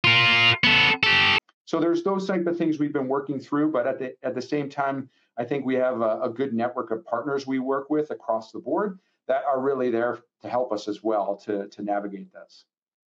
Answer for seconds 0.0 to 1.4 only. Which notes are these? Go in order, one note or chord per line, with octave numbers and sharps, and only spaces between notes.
F4 A#4
B3 A4
G4 A4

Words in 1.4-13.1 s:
So there's those type of things we've been working through, but at the at the same time, I think we have a, a good network of partners we work with across the board that are really there to help us as well to to navigate this.